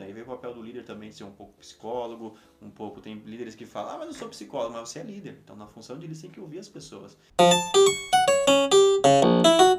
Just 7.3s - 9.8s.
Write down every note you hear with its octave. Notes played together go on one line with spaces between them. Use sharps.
F3
A5
G4
C#6
F#5
C#5
C#4
G4
C#3
A#1
E4
F#4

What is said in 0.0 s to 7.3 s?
Aí vem o papel do líder também de ser um pouco psicólogo, um pouco. Tem líderes que falam, ah, mas eu sou psicólogo, mas você é líder. Então, na função de líder, tem que ouvir as pessoas.